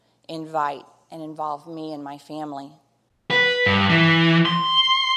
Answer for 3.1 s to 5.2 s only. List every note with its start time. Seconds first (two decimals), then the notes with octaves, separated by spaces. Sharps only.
3.31 B4
3.66 G2
3.90 E3
4.45 C6